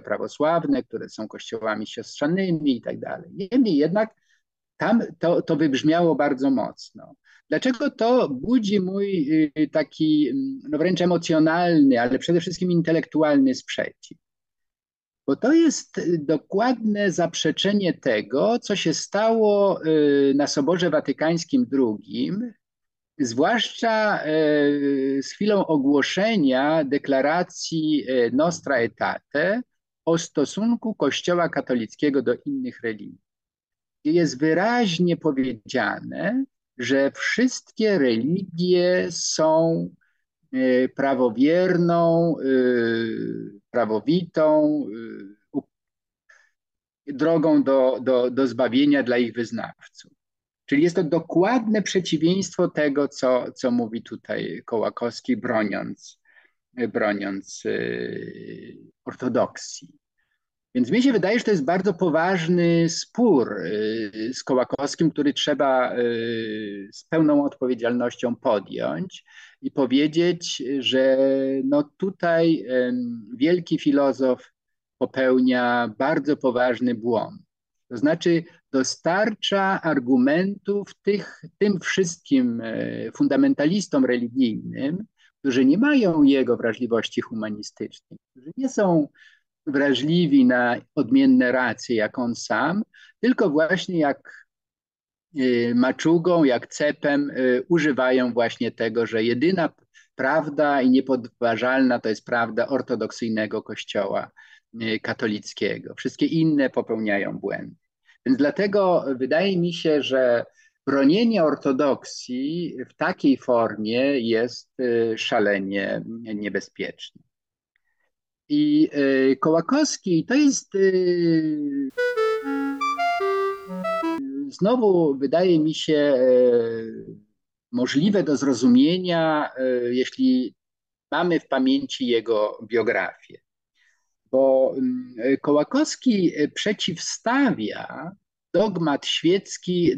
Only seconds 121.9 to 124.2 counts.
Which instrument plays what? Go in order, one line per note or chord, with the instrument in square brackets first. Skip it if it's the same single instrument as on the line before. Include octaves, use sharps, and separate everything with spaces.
[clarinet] B4
A4
C#4
D6
F5
G4
F#3
E5
E4